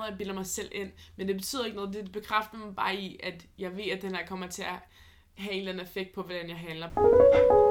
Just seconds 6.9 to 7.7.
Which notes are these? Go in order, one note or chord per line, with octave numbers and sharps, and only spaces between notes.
G#4
A#4
B4
C#5
B4
G#4